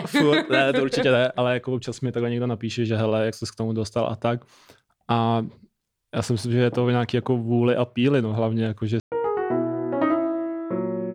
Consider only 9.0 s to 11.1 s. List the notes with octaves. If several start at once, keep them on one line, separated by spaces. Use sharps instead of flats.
A#4
G#4
F#4
B2 E4
C#4
D#4
E4
A#2 F#3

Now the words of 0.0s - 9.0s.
Furt, ne, to určitě ne, ale jako občas mi takhle někdo napíše, že hele, jak jsi k tomu dostal a tak. A já si myslím, že je to nějaký jako vůli a píly, no hlavně, jako, že